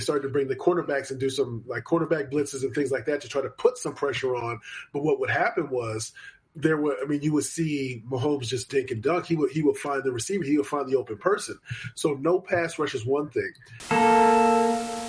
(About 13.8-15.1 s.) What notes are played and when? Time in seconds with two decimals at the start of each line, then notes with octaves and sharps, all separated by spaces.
13.91 A#3 A4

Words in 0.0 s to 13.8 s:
started to bring the cornerbacks and do some like cornerback blitzes and things like that to try to put some pressure on. But what would happen was there were. I mean, you would see Mahomes just dink and dunk. He would he would find the receiver. He would find the open person. So no pass rush is one thing.